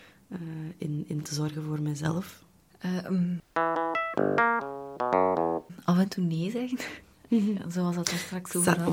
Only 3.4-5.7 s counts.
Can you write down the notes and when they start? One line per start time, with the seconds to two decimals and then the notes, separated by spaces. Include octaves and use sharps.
3.56 E3
3.76 E3
3.95 E5
4.17 G1
4.38 A#3
4.61 C#3
5.00 B2
5.13 F#2
5.37 E2